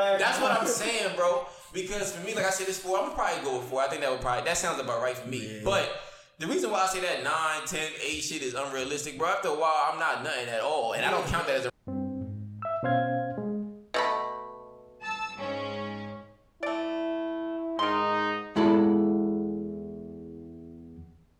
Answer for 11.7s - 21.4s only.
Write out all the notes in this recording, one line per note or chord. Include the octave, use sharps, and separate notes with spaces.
G2 C4
G#2
E5 E6
B2 C#4 C5 F5 G#6
G#3
B2 A3 B5
A5 E6
G#2 C#4
A3 E4 D5
G#2 D#3 D#4 C6
E2 G#3 E4 F#4 A4 B5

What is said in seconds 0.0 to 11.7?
That's what I'm saying, bro. Because for me, like I said, this four. I'm gonna probably go with four. I think that would probably that sounds about right for me. But the reason why I say that 9, 10, 8 shit is unrealistic, bro. After a while, I'm not nutting at all, and I don't count that as a